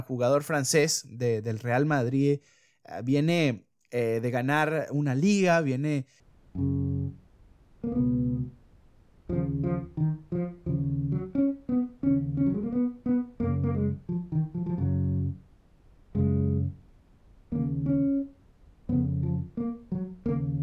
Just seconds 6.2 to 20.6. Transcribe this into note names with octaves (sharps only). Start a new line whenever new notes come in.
F#2 C#3
A#3
C#2 B2 B3
D#2 C#3 F3
F3
D#3
F3
D#2 C#3 F3
F#3
C#4
B3
D#2 C#3 C#4
C#4
F#3
G#3
A#3
B3
B3
F#2 C#3 A#3
A#3
G#3
F3
D#3
F3
F3
F#2 C#3 F#3
F#2 C#3 G#3
D#2 C#3 A#3
C#4
F2 C#3 B3
F3
A#3
F#3
D#2 C#3 A#3